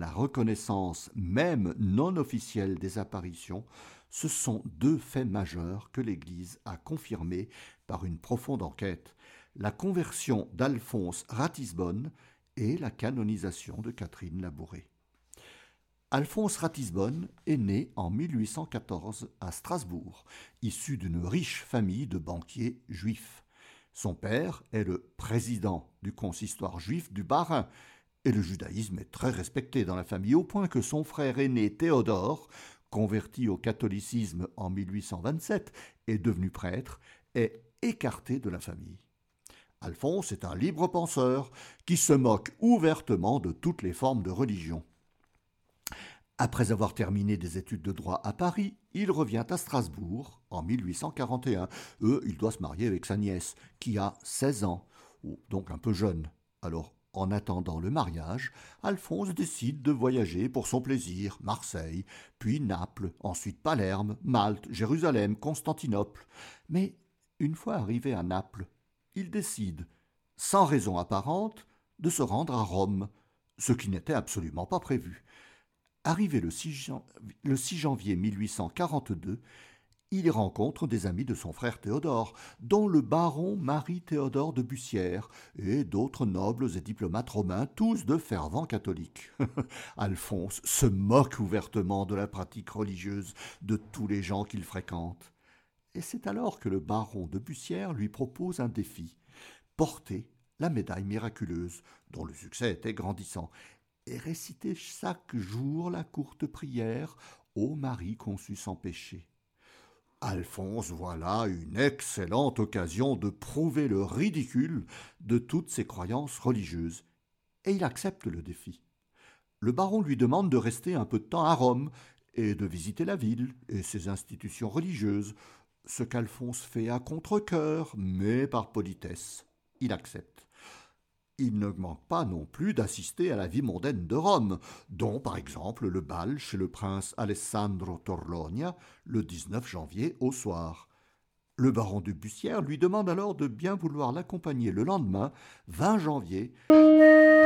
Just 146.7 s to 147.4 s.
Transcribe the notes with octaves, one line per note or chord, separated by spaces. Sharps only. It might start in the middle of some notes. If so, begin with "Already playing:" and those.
Already playing: D#4
D#5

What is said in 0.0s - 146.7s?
la reconnaissance même non officielle des apparitions, ce sont deux faits majeurs que l'Église a confirmés par une profonde enquête la conversion d'Alphonse Ratisbonne et la canonisation de Catherine Labouré. Alphonse Ratisbonne est né en 1814 à Strasbourg, issu d'une riche famille de banquiers juifs. Son père est le président du consistoire juif du Bas-Rhin, et le judaïsme est très respecté dans la famille au point que son frère aîné Théodore, converti au catholicisme en 1827 et devenu prêtre, est écarté de la famille. Alphonse est un libre penseur qui se moque ouvertement de toutes les formes de religion. Après avoir terminé des études de droit à Paris, il revient à Strasbourg en 1841. Eux, il doit se marier avec sa nièce, qui a 16 ans, donc un peu jeune. Alors, en attendant le mariage, Alphonse décide de voyager pour son plaisir, Marseille, puis Naples, ensuite Palerme, Malte, Jérusalem, Constantinople. Mais une fois arrivé à Naples, il décide, sans raison apparente, de se rendre à Rome, ce qui n'était absolument pas prévu. Arrivé le 6, janvier 1842, il y rencontre des amis de son frère Théodore, dont le baron Marie-Théodore de Bussière, et d'autres nobles et diplomates romains, tous de fervents catholiques. Alphonse se moque ouvertement de la pratique religieuse de tous les gens qu'il fréquente et c'est alors que le baron de Bussière lui propose un défi porter la médaille miraculeuse, dont le succès était grandissant, et réciter chaque jour la courte prière Ô Marie conçue sans péché. Alphonse voit là une excellente occasion de prouver le ridicule de toutes ses croyances religieuses, et il accepte le défi. Le baron lui demande de rester un peu de temps à Rome et de visiter la ville et ses institutions religieuses, ce qu'Alphonse fait à contre-cœur, mais par politesse. Il accepte. Il ne manque pas non plus d'assister à la vie mondaine de Rome, dont par exemple le bal chez le prince Alessandro Torlonia le 19 janvier au soir. Le baron de Bussière lui demande alors de bien vouloir l'accompagner le lendemain, 20 janvier,